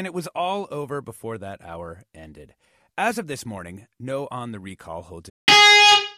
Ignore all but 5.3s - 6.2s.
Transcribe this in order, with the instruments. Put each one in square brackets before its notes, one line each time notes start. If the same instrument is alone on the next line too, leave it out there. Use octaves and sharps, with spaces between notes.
[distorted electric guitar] G#4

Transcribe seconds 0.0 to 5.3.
and it was all over before that hour ended. As of this morning, no on the recall holds